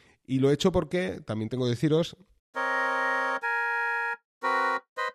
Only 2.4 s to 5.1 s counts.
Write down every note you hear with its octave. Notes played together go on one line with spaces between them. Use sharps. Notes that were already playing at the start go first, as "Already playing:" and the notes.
C4 A#4 C#5 D#5
A#4 G#5
C4 F#4 A#4 B4
B4 C5 D#5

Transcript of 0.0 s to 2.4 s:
y lo he hecho porque, también tengo que deciros,